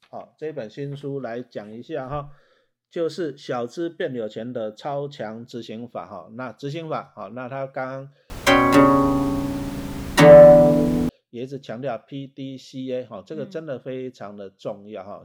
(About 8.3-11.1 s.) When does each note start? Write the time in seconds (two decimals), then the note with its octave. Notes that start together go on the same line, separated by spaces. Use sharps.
8.46 B2 C#4 B4 C#5 G5 C6
8.72 G2 C#3
10.17 E2 D3 E3 B3 B4 A#5